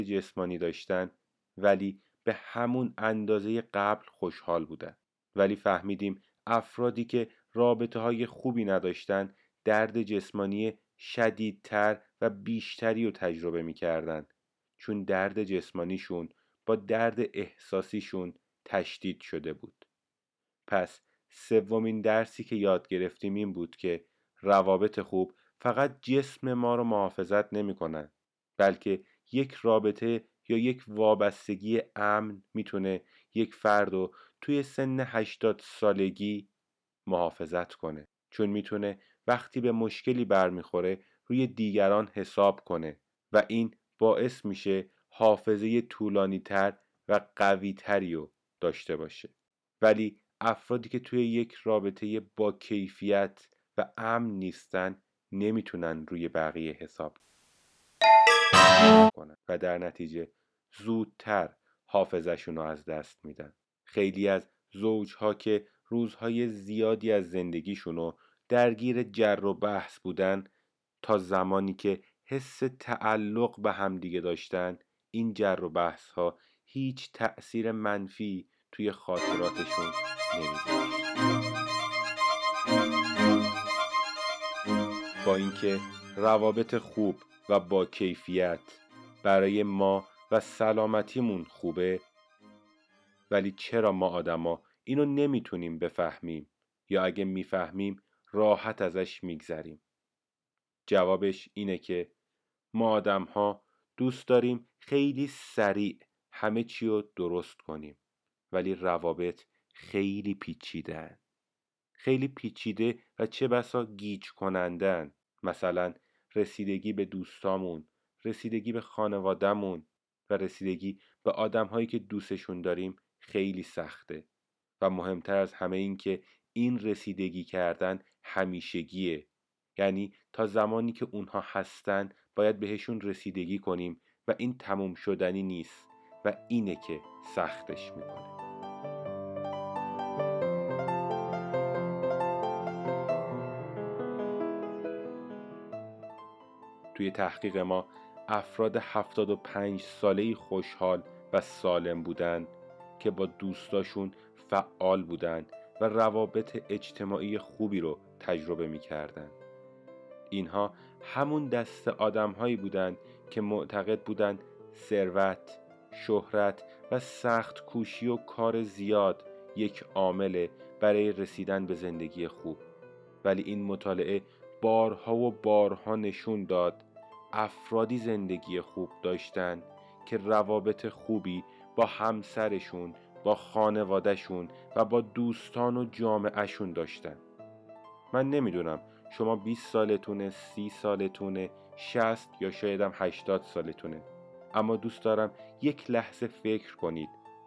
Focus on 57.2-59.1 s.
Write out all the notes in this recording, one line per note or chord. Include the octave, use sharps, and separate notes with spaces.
E5 A5 C7
A#4 D6 G#6 B6 E7
F#2 E5 B5 C6 D#6 E6 G6 A#6
A3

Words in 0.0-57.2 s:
جسمانی داشتن ولی به همون اندازه قبل خوشحال بودن. ولی فهمیدیم افرادی که رابطه های خوبی نداشتن درد جسمانی شدیدتر و بیشتری رو تجربه می‌کردن. چون درد جسمانیشون با درد احساسیشون تشدید شده بود. پس سومین درسی که یاد گرفتیم این بود که روابط خوب فقط جسم ما رو محافظت نمی‌کنن بلکه یک رابطه یا یک وابستگی امن می‌تونه یک فرد رو توی سن 80 سالگی محافظت کنه. چون می‌تونه وقتی به مشکلی برمیخوره روی دیگران حساب کنه و این باعث میشه حافظه طولانی تر و قوی تری رو داشته باشه. ولی افرادی که توی یک رابطه با کیفیت و امن نیستن نمی‌تونن روی بقیه حساب